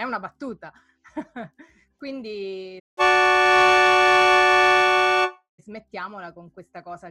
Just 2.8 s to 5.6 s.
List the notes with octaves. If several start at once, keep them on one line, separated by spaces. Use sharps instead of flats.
F#4 D5 A5 C#6